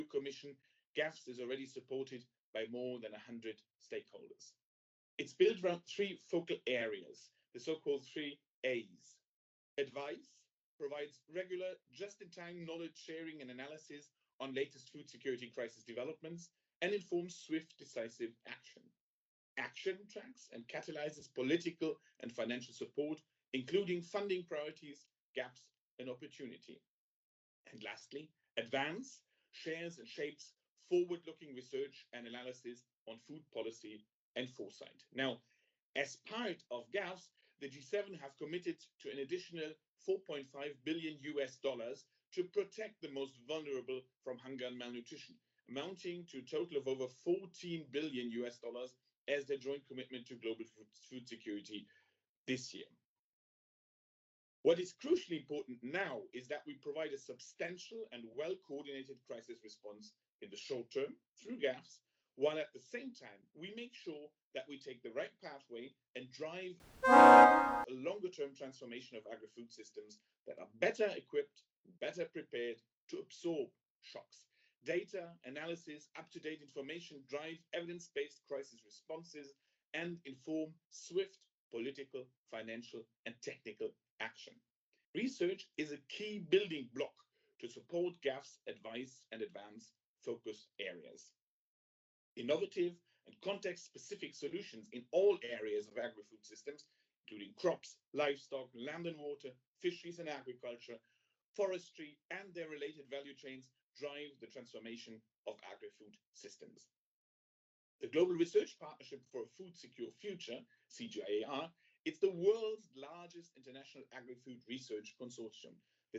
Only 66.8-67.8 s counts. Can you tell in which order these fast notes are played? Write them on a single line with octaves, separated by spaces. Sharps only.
C5 B3 C#4 D#4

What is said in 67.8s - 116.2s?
a longer term transformation of agri food systems that are better equipped, better prepared to absorb shocks. Data, analysis, up to date information drive evidence based crisis responses and inform swift political, financial, and technical action. Research is a key building block to support GAF's advice and advance focus areas. Innovative and context-specific solutions in all areas of agri-food systems, including crops, livestock, land and water, fisheries and agriculture, forestry, and their related value chains drive the transformation of agri-food systems. The Global Research Partnership for a Food Secure Future, CGIAR, it's the world's largest international agri-food research consortium. The